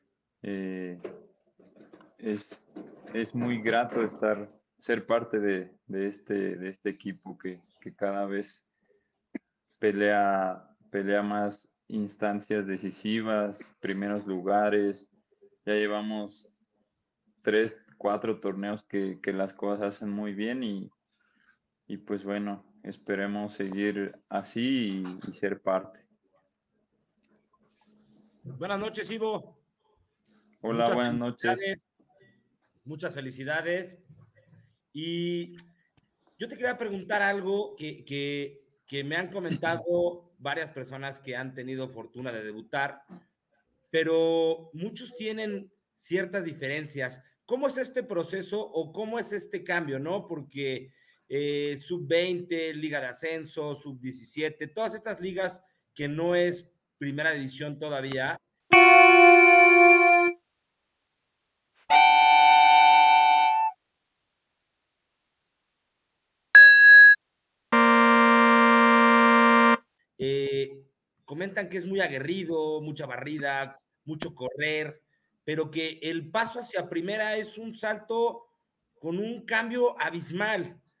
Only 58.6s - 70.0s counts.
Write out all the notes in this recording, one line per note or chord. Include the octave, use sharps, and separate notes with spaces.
F4 F#4 D7
F#5 G5 A5
G#6
A#3 C5 D5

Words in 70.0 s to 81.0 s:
eh, comentan que es muy aguerrido, mucha barrida, mucho correr, pero que el paso hacia primera es un salto con un cambio abismal.